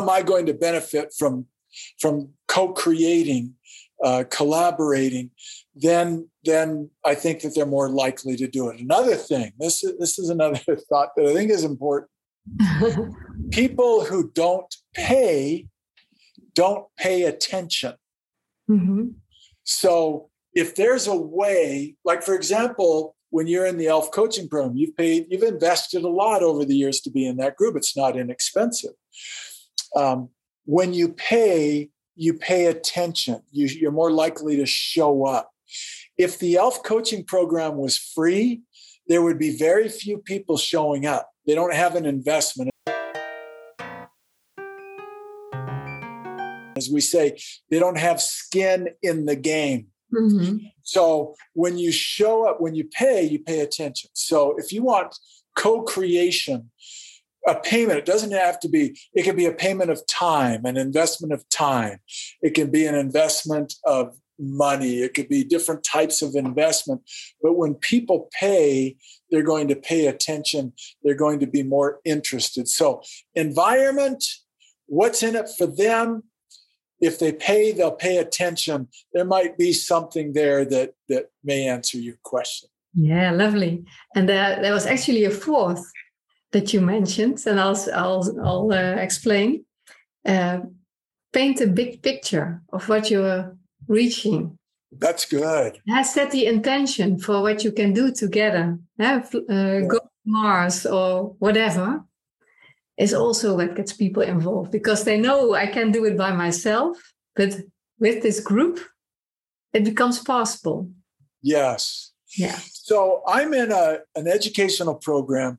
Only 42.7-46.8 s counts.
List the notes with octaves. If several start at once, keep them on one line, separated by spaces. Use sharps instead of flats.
E4 G4 A#4 D5 E5 F5
A#4 D#5 G5
F2 A#2 B3 C#4
G4
D#7
G#4
C3
C#2
D7
A#3
F#4
G5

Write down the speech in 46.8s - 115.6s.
As we say, they don't have skin in the game. Mm-hmm. So when you show up, when you pay, you pay attention. So if you want co creation, a payment. It doesn't have to be, it can be a payment of time, an investment of time. It can be an investment of money. It could be different types of investment. But when people pay, they're going to pay attention. They're going to be more interested. So, environment, what's in it for them? If they pay, they'll pay attention. There might be something there that, that may answer your question. Yeah, lovely. And there, there was actually a fourth that you mentioned, and I'll I'll, I'll uh, explain. uh, paint a big picture of what you're reaching. That's good. Yeah, set the intention for what you can do together. Yeah, uh, yeah. Go to Mars or whatever is also what gets people involved because they know I can do it by myself, but with this group, it becomes possible. Yes. Yeah. So I'm in a, an educational program